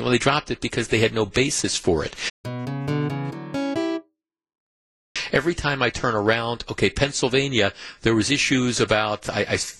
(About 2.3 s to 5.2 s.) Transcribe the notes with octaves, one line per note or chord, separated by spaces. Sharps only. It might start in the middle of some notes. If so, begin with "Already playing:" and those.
B2
C#3
B2 D3
C#3 E3
D3 F#3
C#4 E4
E4 G4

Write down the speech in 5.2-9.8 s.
Every time I turn around, okay, Pennsylvania, there was issues about I, I